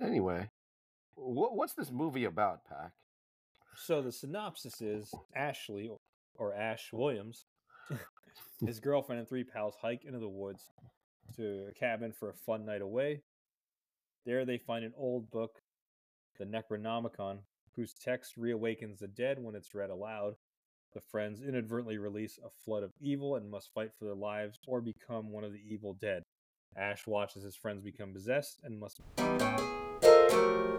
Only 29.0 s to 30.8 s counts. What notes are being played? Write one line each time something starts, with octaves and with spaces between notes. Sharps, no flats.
E3 G3 B3 D#4
A2 C#4 G5
G#4
F4 A4 A#4 C5 D#5 F5
F3 F#3 A3 G4 A#4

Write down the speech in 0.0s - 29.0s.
anyway, what, what's this movie about, Pac? So the synopsis is Ashley or Ash Williams, his girlfriend and three pals hike into the woods to a cabin for a fun night away. There they find an old book, the Necronomicon, whose text reawakens the dead when it's read aloud. The friends inadvertently release a flood of evil and must fight for their lives or become one of the evil dead. Ash watches his friends become possessed and must